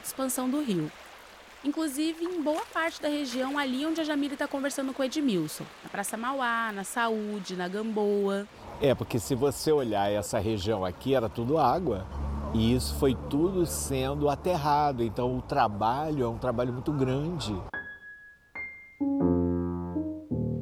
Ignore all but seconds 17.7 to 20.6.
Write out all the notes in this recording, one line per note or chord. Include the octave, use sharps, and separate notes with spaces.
G#6
C7
C#4
F2
D#4
D#1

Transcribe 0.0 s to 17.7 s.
de expansão do rio. Inclusive em boa parte da região ali onde a Jamile está conversando com o Edmilson, na Praça Mauá, na Saúde, na Gamboa. É, porque se você olhar essa região aqui, era tudo água. E isso foi tudo sendo aterrado. Então o trabalho é um trabalho muito grande.